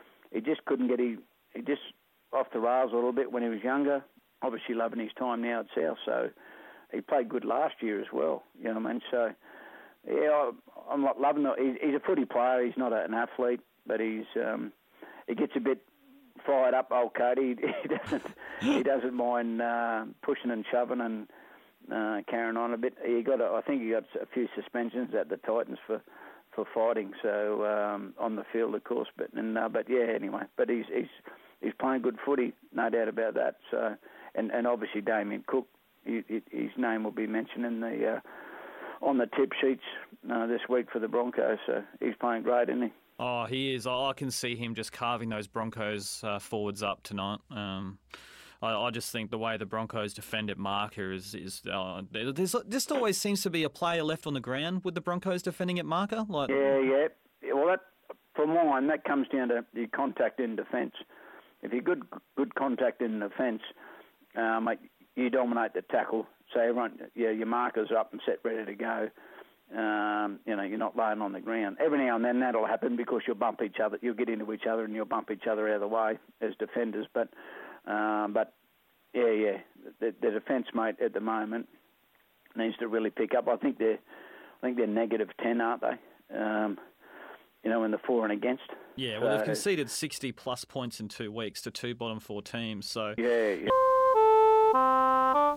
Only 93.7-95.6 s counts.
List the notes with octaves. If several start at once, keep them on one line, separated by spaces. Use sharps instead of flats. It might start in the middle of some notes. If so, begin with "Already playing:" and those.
Already playing: C5
A4
C4
D4